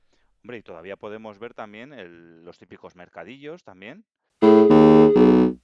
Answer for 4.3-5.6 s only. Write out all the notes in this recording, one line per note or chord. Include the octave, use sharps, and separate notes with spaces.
A2 G#4
D#2
B1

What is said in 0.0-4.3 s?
Hombre, y todavía podemos ver también el- los típicos mercadillos también,